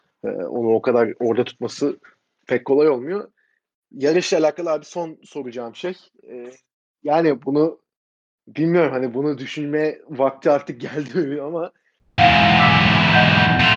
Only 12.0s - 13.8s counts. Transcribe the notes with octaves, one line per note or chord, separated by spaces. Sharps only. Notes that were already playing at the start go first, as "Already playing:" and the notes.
E2 G#2 F5 F#5
D6 E6 B6
D#5 F#5 G6
A3 F4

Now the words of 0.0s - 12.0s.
e, onu o kadar orada tutması pek kolay olmuyor. Yarışla alakalı abi son soracağım şey. E, yani bunu bilmiyorum hani bunu düşünme vakti artık geldi mi ama